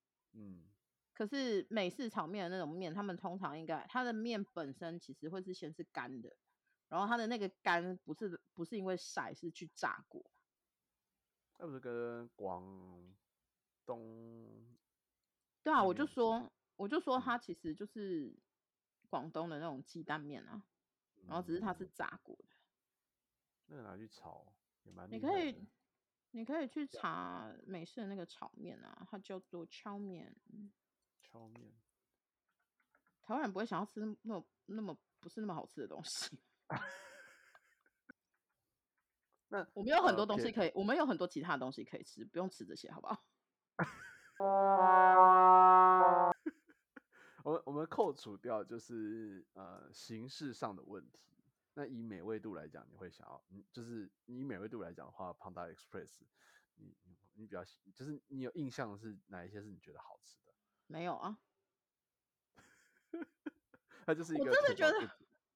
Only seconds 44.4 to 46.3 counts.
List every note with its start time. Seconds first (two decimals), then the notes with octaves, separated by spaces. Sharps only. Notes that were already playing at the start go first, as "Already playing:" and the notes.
Already playing: G3
44.76 F#3
45.17 F#3
46.00 F3